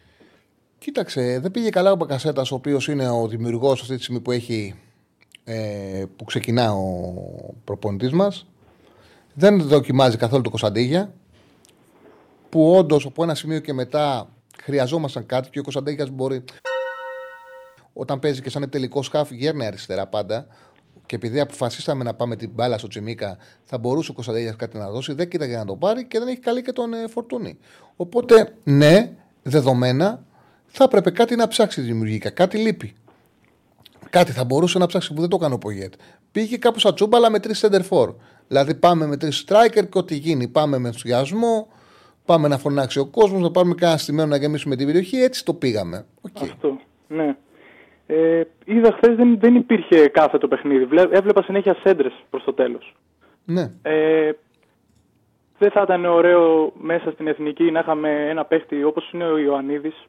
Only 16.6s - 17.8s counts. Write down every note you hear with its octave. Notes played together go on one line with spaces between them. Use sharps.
C5 A#5 E6 F#6 A#6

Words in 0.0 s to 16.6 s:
Κοίταξε, δεν πήγε καλά ο Μπακασέτας, ο οποίος είναι ο δημιουργός αυτή τη στιγμή που, έχει, ε, που ξεκινά ο προπονητής μας. Δεν δοκιμάζει καθόλου το Κωνσταντίγια. Που όντως από ένα σημείο και μετά χρειαζόμασταν κάτι και ο Κωνσταντίγια μπορεί,